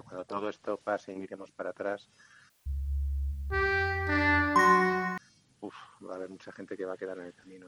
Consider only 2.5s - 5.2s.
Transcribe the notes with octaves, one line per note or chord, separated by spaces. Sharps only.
C#2
F2 G4
D4
F#3 F#4 C6 A#6